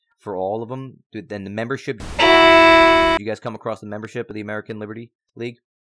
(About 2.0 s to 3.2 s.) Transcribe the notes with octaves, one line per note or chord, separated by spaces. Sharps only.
E4 F#4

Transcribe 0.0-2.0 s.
for all of them. Then the membership.